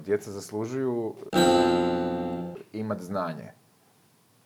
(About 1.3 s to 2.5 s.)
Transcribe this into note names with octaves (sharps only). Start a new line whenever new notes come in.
B1 F2 F3 B5